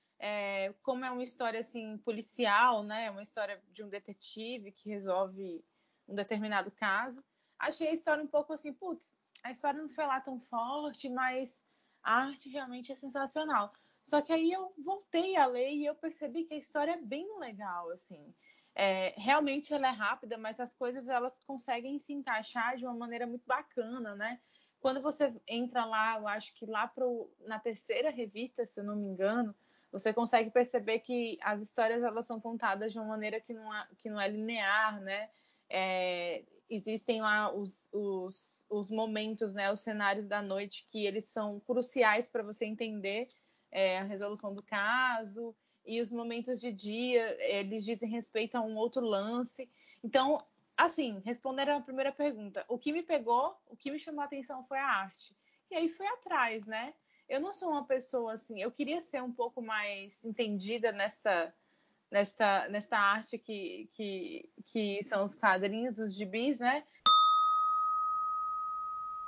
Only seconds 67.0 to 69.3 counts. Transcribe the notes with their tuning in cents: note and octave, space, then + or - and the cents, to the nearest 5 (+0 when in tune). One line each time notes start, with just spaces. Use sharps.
D#6 +25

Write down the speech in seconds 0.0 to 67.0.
É, como é uma história assim policial, né? Uma história de um detetive que resolve um determinado caso. Achei a história um pouco assim, putz, a história não foi lá tão forte, mas a arte realmente é sensacional. Só que aí eu voltei a ler e eu percebi que a história é bem legal, assim. É, realmente ela é rápida, mas as coisas elas conseguem se encaixar de uma maneira muito bacana, né? Quando você entra lá, eu acho que lá pro, na terceira revista, se eu não me engano, você consegue perceber que as histórias elas são contadas de uma maneira que não é, que não é linear, né? É, existem lá os, os, os, momentos, né, os cenários da noite que eles são cruciais para você entender é, a resolução do caso e os momentos de dia, eles dizem respeito a um outro lance. Então, assim, respondendo a primeira pergunta, o que me pegou, o que me chamou a atenção foi a arte. E aí fui atrás, né? Eu não sou uma pessoa assim, eu queria ser um pouco mais entendida nesta nesta, nesta arte que, que, que são os quadrinhos, os gibis, né?